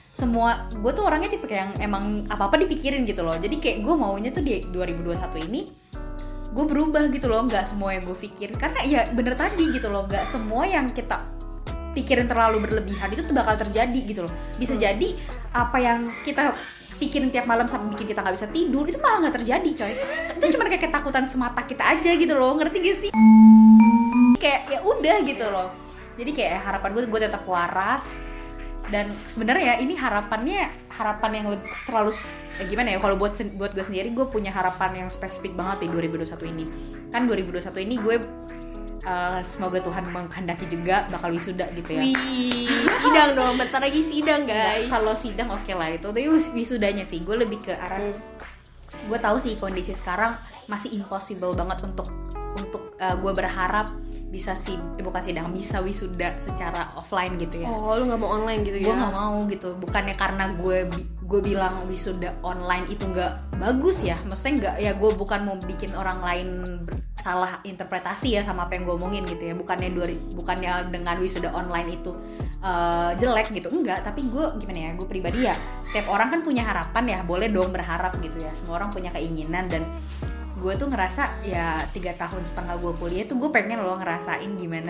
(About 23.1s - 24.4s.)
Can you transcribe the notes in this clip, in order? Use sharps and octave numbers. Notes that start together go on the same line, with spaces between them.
A3
A#3
B3